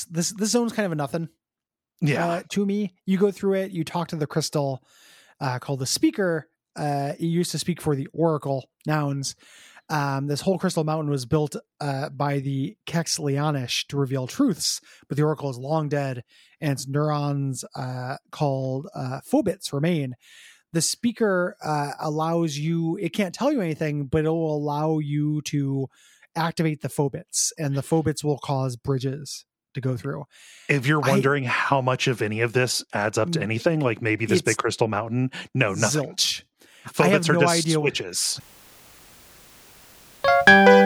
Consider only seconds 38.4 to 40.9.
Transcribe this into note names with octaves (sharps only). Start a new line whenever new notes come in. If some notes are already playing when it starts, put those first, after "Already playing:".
C#5 F5
G3 G5 G6 G#6
B4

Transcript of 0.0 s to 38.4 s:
This this zone's kind of a nothing. Yeah. uh, to me. You go through it, you talk to the crystal uh, called the speaker. Uh, it used to speak for the oracle nouns. Um, this whole crystal mountain was built uh, by the Kex Leonish to reveal truths, but the oracle is long dead, and its neurons uh, called uh, phobits remain. The speaker uh, allows you; it can't tell you anything, but it will allow you to activate the phobits, and the phobits will cause bridges to go through. If you're I- wondering how much of any of this adds up to Mm. anything, like maybe this big crystal mountain, no, nothing. Zilch. Phobits I have are no just idea switches.